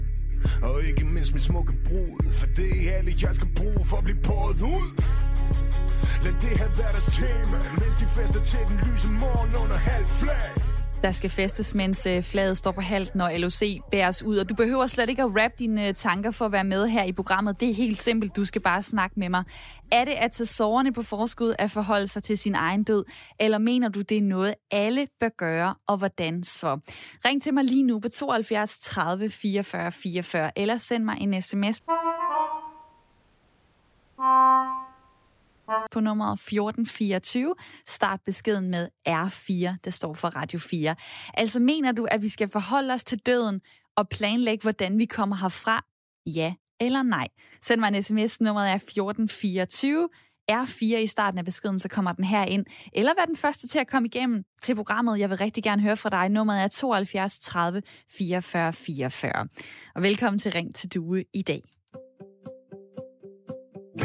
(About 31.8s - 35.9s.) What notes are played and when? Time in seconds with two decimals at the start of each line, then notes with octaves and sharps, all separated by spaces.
31.88 E4
32.04 E4
32.19 F4
32.29 D4
32.35 D#4
34.20 C4
35.69 A3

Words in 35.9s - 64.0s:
på nummeret 1424. Start beskeden med R4, det står for Radio 4. Altså mener du, at vi skal forholde os til døden, og planlægge, hvordan vi kommer herfra? Ja eller nej? Send mig en sms, nummeret er 1424. R4 i starten af beskeden, så kommer den her ind. Eller vær den første til at komme igennem til programmet. Jeg vil rigtig gerne høre fra dig. Nummeret er 72 30 44 44. Og velkommen til Ring til Due i dag.